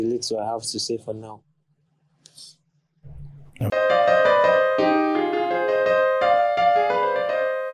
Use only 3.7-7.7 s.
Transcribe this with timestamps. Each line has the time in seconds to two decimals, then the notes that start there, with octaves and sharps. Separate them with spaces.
3.72 C5 D#5
3.90 D5 F5
4.07 C5 D#5
4.25 B4 D5
4.44 C5 D#5
4.78 D#4 G4
5.15 F4 G#4
5.32 F4 G#4
5.51 G#4 C5
5.68 C5 D#5
5.86 C5 D#5
6.21 D5 F5
6.57 D5 F5
6.76 G#4
6.90 B4
7.03 C5
7.16 D5
7.29 C5 D#5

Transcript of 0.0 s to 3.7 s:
little I have to say for now. All